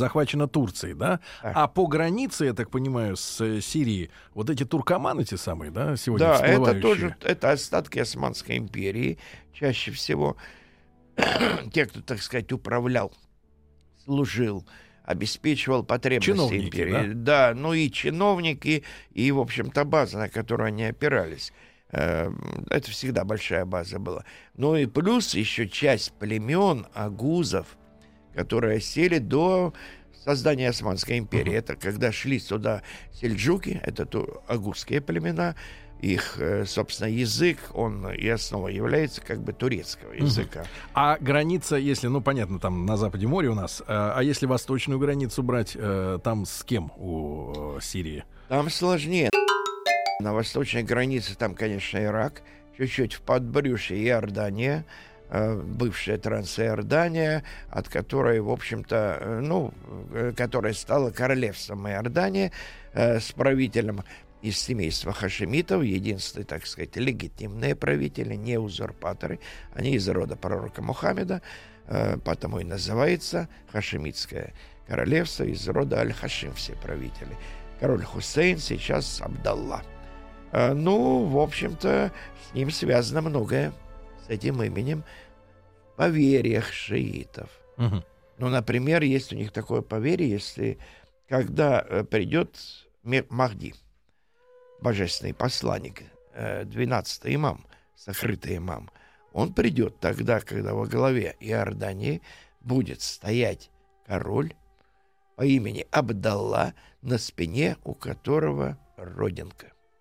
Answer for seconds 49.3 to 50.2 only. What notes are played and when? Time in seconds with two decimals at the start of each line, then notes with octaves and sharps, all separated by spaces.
49.33 G4 G#4 G#5 F#6
49.48 B5 C6 D#6 F6 G6
49.66 E6
49.86 D5 F5 A6 C7 D#7
50.06 G5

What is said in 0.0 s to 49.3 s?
захвачена Турцией, да? А, а по границе, я так понимаю, с э, Сирией, вот эти туркоманы те самые, да, сегодня Да, это тоже, это остатки Османской империи, чаще всего те, кто, так сказать, управлял, служил, обеспечивал потребности чиновники, империи. Да? да, ну и чиновники, и, в общем-то, база, на которую они опирались. Эм, это всегда большая база была. Ну и плюс еще часть племен, агузов, которые сели до создания Османской империи. Uh-huh. Это когда шли сюда сельджуки, это то, агурские племена, их, э, собственно, язык, он и основа является как бы турецкого языка. Угу. А граница, если, ну, понятно, там на западе море у нас, а, а если восточную границу брать, э, там с кем у Сирии? Там сложнее.